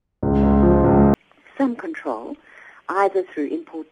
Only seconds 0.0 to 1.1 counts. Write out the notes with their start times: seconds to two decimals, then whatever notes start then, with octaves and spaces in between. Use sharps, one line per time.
0.23 C#2
0.43 C#2
0.63 F3
0.84 C#2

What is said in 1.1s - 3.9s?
some control, either through import